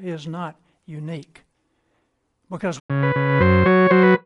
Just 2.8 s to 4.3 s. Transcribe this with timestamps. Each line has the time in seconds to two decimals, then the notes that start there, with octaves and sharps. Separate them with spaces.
2.90 C#3
3.03 B4
3.16 C#3
3.40 F#2 C5
3.66 F#3 C#5
3.91 F#3 C5
4.03 B4